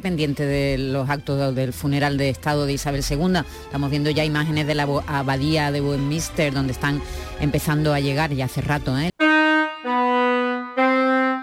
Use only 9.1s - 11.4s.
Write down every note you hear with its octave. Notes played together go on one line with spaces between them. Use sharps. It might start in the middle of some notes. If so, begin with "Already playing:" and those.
D#4
B3
C4